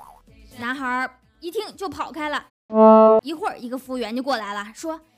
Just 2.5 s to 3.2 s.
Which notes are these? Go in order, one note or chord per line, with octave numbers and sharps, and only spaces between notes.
A3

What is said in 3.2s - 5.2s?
一会儿，一个服务员就过来了，说